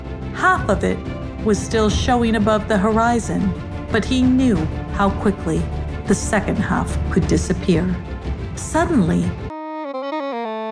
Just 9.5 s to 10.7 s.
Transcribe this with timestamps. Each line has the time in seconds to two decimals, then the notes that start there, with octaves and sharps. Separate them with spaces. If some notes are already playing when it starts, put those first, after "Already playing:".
Already playing: D#4
9.85 C#4
9.94 C4
10.03 C#4
10.12 D#4
10.20 C#4
10.33 A#3
10.45 A3